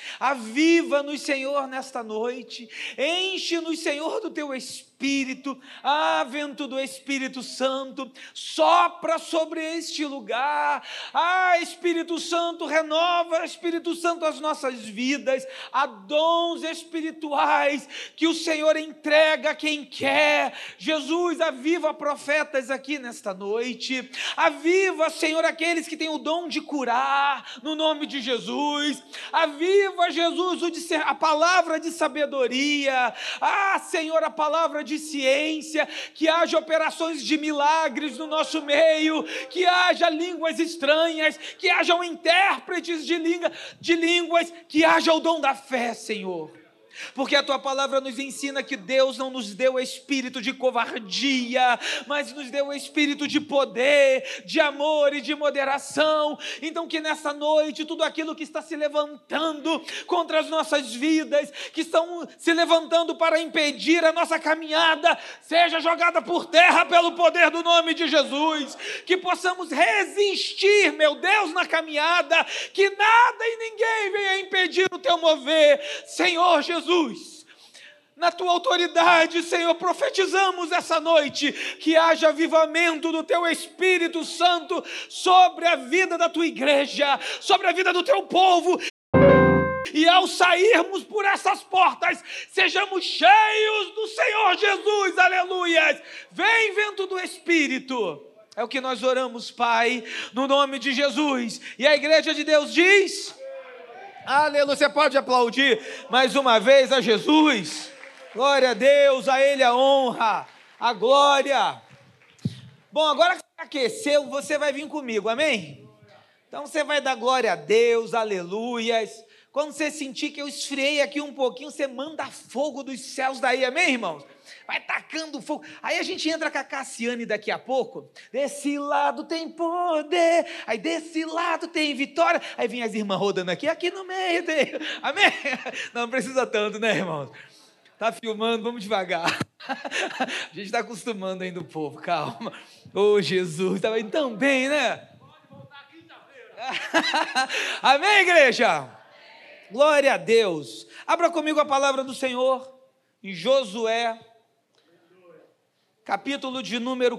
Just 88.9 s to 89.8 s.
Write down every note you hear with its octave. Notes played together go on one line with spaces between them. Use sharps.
F2 D3 G3 B3 C5
C#5
C5